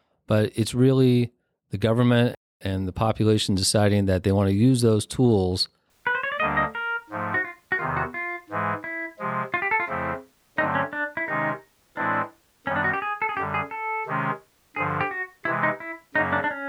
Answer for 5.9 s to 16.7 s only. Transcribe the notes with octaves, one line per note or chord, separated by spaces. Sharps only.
B4
C5
C#5
D5
D2 D3 G3 A#3 D4 D#5
D#5
A#4
G#2 F3 A3
F#4
F4
F#4
E2 C3 D#3 F4
F#4
F4
G#2 E3 G#3
E4
C3 F3 G#3
F4
G4
A4
F4
F2 C#3 F3 A3 C4 E4
G2 D3 F#3 A3 C4 D#4
C#4
D4
E4
C3 D#3 G#3 C#4 D#4
A2 E3 G#3 C4 D4 E4
F#2 D#3 G3 B3 C#4
D4
F#4
G4
G#4
A4
G#4
F#2 D3 G3 G4
G#4
A4
C3 D#3 G#3 C#4
G2 D3 F3 G#4
G4
F#4
C3 E3 G#3 E4
D#4
E4
F#2 C#3 F#3 A#3 C#4 D#4
D4
D4
C#4